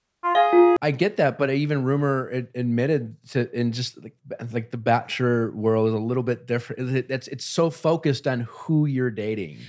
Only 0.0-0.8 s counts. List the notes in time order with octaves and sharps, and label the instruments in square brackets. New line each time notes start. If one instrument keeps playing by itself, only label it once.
[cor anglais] F4
[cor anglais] G#4 [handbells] F5
[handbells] F4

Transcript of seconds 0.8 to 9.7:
I get that, but even Rumer admitted to in just like like the bachelor world is a little bit different. It- It's it's so focused on who you're dating.